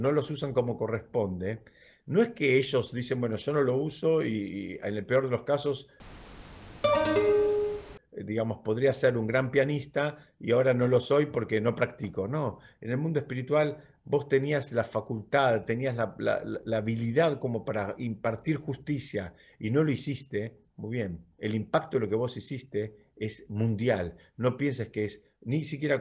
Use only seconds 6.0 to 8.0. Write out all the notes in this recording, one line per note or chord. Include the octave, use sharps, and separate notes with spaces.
D5
D#4
D#4
G#4